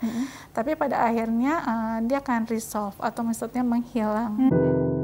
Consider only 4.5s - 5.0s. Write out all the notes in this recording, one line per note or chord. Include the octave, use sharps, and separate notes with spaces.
F2 C3 D#3 B4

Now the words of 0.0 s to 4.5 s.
-hmm. tapi pada akhirnya uh, dia akan resolve atau maksudnya menghilang mm.